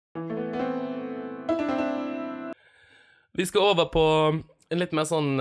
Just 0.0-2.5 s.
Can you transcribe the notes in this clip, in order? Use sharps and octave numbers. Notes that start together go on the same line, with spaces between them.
E3
A3
B3
B3
C4
E4
D4
C4
D4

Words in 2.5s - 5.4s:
Vi skal over på en litt mer sånn